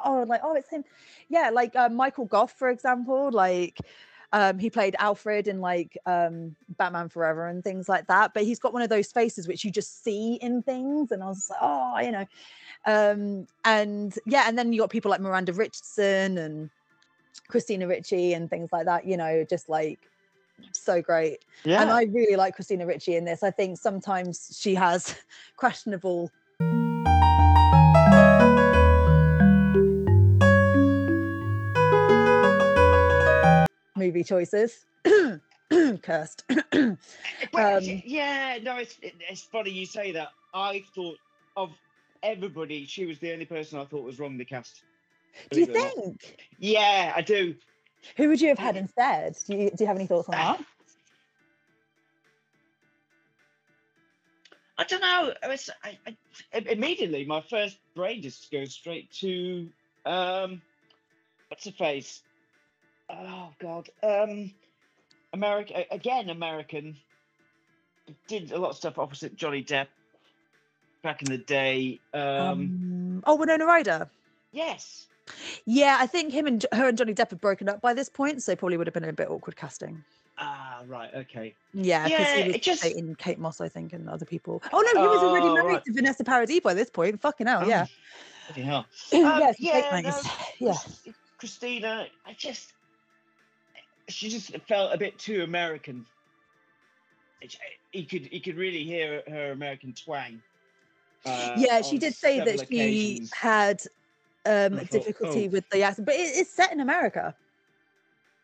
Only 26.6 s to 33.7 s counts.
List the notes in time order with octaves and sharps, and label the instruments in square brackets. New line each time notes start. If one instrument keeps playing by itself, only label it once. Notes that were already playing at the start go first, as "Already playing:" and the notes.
Already playing: [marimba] E3 [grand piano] A#4
[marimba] A#3
[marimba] E2 [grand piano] G5
[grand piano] A#5
[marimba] E2 [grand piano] G5
[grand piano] A#5
[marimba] D#3 [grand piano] G#5
[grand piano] E5
[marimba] G3
[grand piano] C#5
D#5
[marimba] A#3 [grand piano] B4
[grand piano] C#5
[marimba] D#2 [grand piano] B4
[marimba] D#3
G3
G4
G2
[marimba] G3 [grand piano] C#5
[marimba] C#4
E4
G#2
[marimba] D#3 [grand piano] B4
[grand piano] G#4
[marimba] A#3 [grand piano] G#4
[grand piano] B4
[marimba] G3 [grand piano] C#5
[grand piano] C#5
[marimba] E2 [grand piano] B4
[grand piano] C#5
[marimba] C#3 [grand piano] C#5
[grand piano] C#5
D#5
[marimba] E3 [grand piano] G5